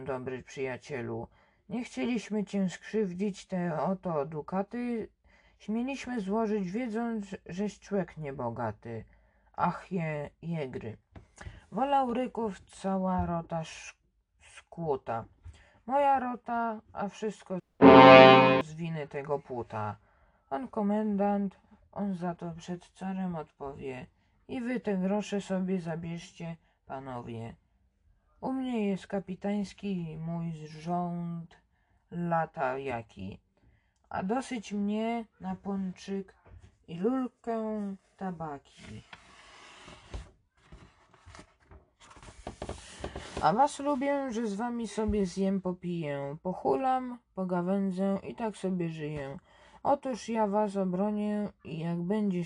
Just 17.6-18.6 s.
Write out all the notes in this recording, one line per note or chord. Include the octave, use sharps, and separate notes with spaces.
F#2 C3 A3